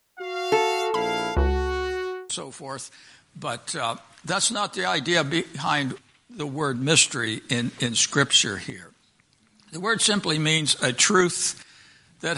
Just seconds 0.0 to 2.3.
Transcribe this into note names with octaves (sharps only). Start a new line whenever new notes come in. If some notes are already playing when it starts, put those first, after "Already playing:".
F#4 F5
A4
A#1 E4 F5 B5
C#2 F#4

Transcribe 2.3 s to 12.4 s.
so forth. But uh, that's not the idea behind the word mystery in, in Scripture here. The word simply means a truth that